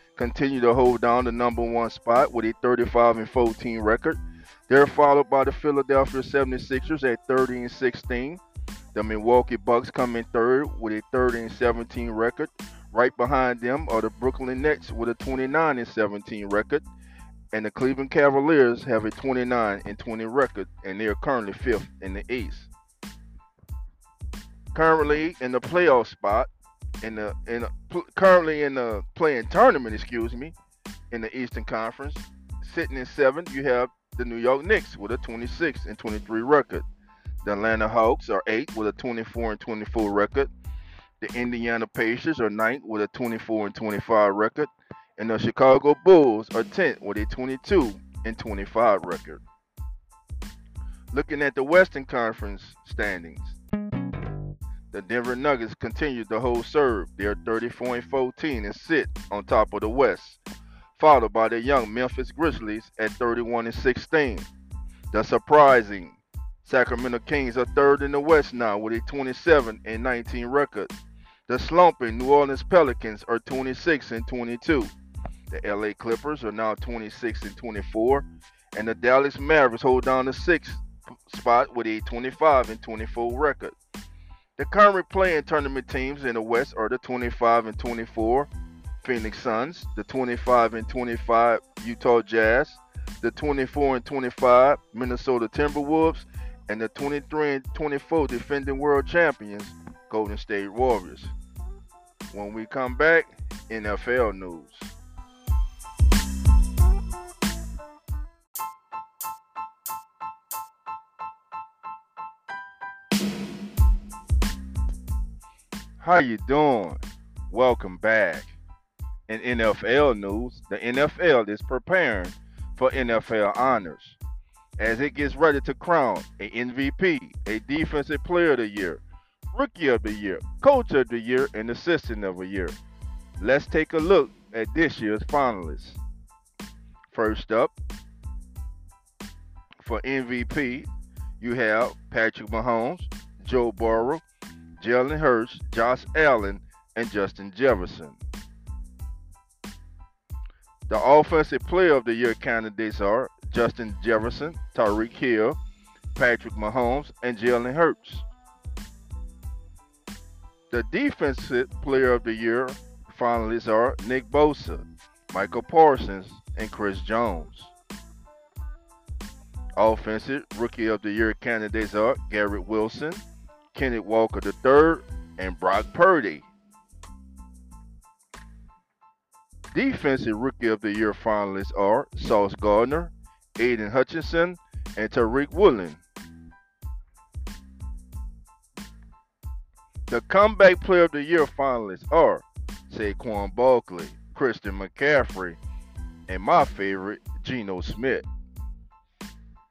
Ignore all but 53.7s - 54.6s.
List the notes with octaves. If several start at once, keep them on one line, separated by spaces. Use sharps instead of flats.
G#3
B2 F#3 C#4
F1 F#2 D3
G1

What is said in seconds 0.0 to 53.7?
continue to hold down the number one spot with a 35 and 14 record. They're followed by the Philadelphia 76ers at 30 and 16. The Milwaukee Bucks come in third with a 30 and 17 record. Right behind them are the Brooklyn Nets with a 29 and 17 record, and the Cleveland Cavaliers have a 29 and 20 record, and they are currently fifth in the East. Currently in the playoff spot, in the in currently in the playing tournament, excuse me, in the Eastern Conference, sitting in seventh, you have the New York Knicks with a 26 and 23 record. The Atlanta Hawks are eight with a 24 and 24 record. The Indiana Pacers are ninth with a 24 and 25 record, and the Chicago Bulls are 10th with a 22 and 25 record. Looking at the Western Conference standings,